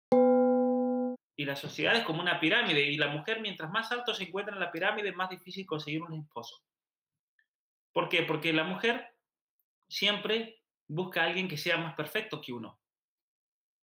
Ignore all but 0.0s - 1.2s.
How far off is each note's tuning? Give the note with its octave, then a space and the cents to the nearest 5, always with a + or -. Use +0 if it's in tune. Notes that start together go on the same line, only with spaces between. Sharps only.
B3 +0 B4 +35 G5 +30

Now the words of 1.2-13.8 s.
y la sociedad es como una pirámide y la mujer mientras más alto se encuentra en la pirámide, más difícil conseguir un esposo. ¿Por qué? Porque la mujer siempre busca a alguien que sea más perfecto que uno.